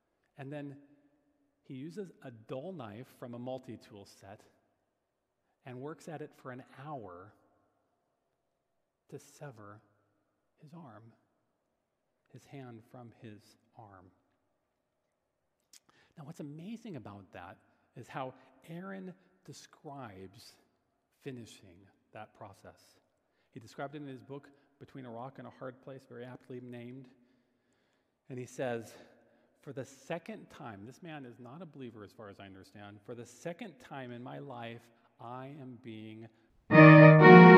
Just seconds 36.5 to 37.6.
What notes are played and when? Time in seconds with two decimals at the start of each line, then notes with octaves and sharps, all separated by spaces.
36.71 D#3 D5 D#5
37.20 F3 G#3 A#3 F#4 A#4